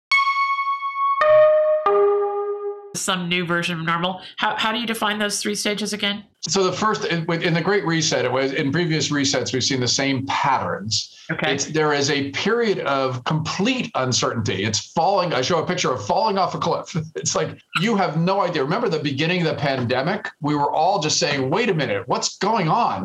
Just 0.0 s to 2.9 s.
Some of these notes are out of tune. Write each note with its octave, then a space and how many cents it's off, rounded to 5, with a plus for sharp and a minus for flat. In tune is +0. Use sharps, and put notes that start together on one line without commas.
C#6 -5
D#5 -20
G#4 -35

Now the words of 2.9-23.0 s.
some new version of normal how, how do you define those three stages again so the first in the great reset it was in previous resets we've seen the same patterns. Okay. It's, there is a period of complete uncertainty. It's falling i show a picture of falling off a cliff. It's like you have no idea. Remember the beginning of the pandemic? We were all just saying wait a minute what's going on?